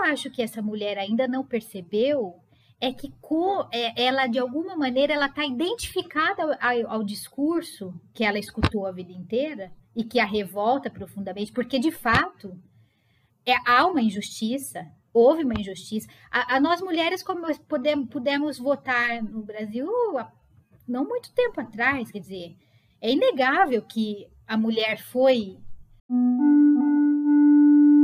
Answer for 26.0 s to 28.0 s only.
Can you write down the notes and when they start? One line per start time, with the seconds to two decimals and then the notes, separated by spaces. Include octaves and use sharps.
26.09 B3
26.39 D4
26.76 B3
26.81 D4
27.24 D4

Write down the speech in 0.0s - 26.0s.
acho que essa mulher ainda não percebeu é que é, ela, de alguma maneira, ela está identificada ao, ao discurso que ela escutou a vida inteira e que a revolta profundamente, porque de fato é, há uma injustiça, houve uma injustiça. A, a nós mulheres, como podemos, pudemos votar no Brasil não muito tempo atrás, quer dizer, é inegável que a mulher foi